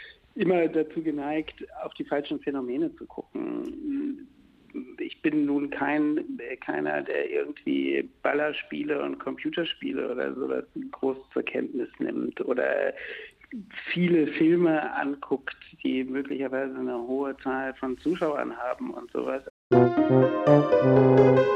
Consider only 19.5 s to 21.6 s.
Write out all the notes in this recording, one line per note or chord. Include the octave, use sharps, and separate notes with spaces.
B2 F4
D#4
C3
C5
D3 D5
B4
C3
G#4
G#4
B4
C5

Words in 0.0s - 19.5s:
immer dazu geneigt, auf die falschen Phänomene zu gucken. Ich bin nun kein keiner, der irgendwie Ballerspiele und Computerspiele oder sowas groß zur Kenntnis nimmt oder viele Filme anguckt, die möglicherweise eine hohe Zahl von Zuschauern haben und sowas.